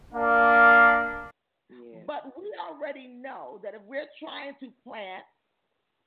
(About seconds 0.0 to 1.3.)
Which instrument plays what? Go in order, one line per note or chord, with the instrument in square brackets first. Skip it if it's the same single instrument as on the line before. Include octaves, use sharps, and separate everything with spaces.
[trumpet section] A#3 D4 A#4 F5